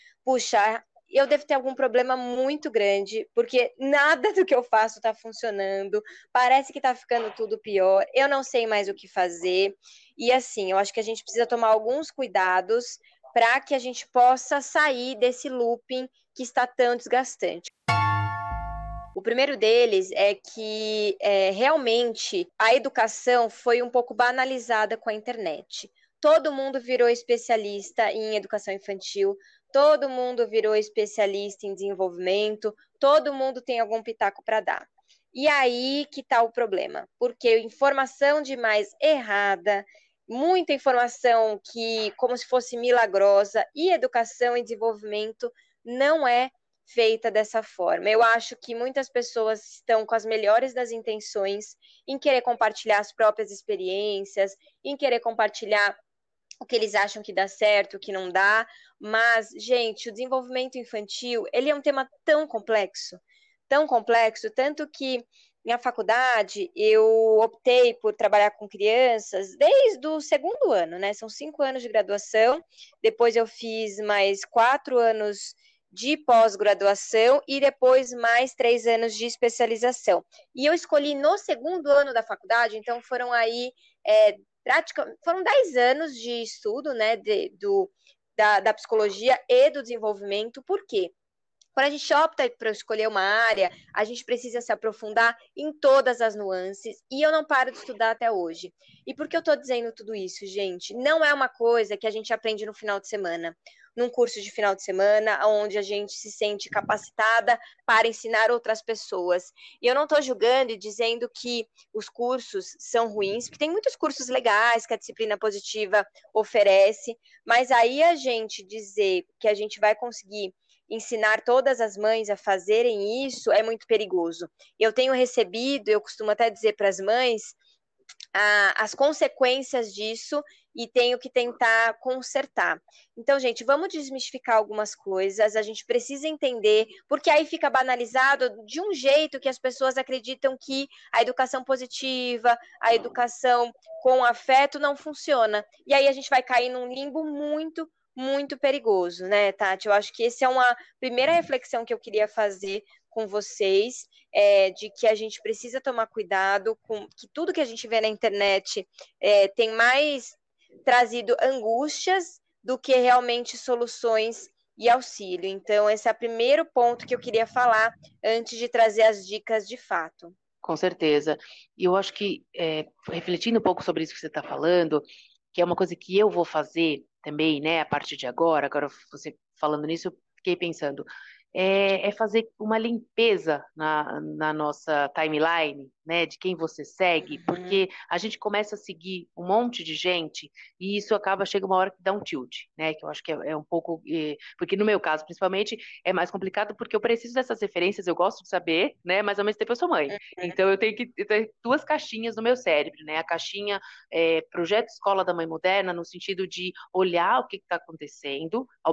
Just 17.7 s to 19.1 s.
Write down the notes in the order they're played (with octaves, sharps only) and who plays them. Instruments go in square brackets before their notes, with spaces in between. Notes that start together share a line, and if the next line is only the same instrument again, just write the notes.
[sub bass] G#2 [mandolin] F5 A5 C#6
[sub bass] G#1